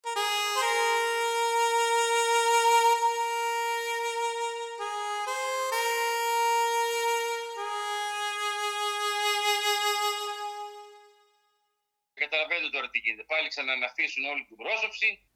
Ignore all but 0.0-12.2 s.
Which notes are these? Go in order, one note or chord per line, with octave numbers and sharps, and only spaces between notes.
A#4
G#4
C5
A#4
A#4
G#4
C5
A#4
G#4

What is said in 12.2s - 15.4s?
Καταλαβαίνετε τώρα τι γίνεται. Πάλι ξανά να αφήσουν όλη την πρόσωψη.